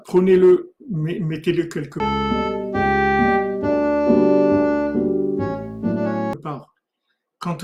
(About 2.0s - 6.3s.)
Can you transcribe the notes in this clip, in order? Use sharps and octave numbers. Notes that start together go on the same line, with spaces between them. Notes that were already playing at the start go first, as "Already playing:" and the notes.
Already playing: C#2 A4
B2 G3
C#2 G4
B2 G3
D2 D4
D3 G3 B3 F#4
D2
D3 G3 B3 F#4
A1 C#4
A2 F#3 B3 D4 E4
D4
C#4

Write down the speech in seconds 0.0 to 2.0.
prenez-le, met- mettez-le quelque